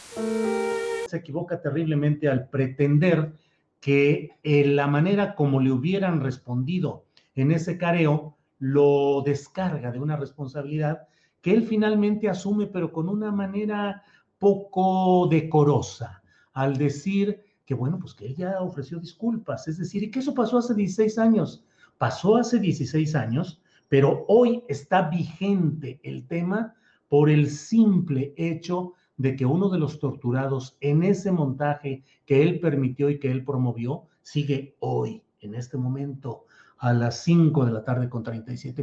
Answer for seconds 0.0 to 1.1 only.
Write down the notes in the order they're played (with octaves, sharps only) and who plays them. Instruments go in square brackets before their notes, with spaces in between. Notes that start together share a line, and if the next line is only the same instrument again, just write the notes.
[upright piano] A3 [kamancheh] A#4
[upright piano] G4
G4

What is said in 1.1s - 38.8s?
se equivoca terriblemente al pretender que en la manera como le hubieran respondido en ese careo lo descarga de una responsabilidad que él finalmente asume, pero con una manera poco decorosa, al decir que, bueno, pues que ella ofreció disculpas, es decir, y que eso pasó hace 16 años, pasó hace 16 años, pero hoy está vigente el tema por el simple hecho de que uno de los torturados en ese montaje que él permitió y que él promovió sigue hoy, en este momento, a las 5 de la tarde con 37